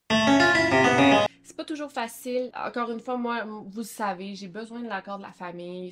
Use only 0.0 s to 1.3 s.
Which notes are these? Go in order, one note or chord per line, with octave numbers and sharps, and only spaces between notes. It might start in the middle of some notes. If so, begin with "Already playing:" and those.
A3
C#4
F4
E4
C3
B3
C#3
G#3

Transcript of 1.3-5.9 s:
C'est pas toujours facile. Encore une fois, moi, vous savez, j'ai besoin de l'accord de la famille.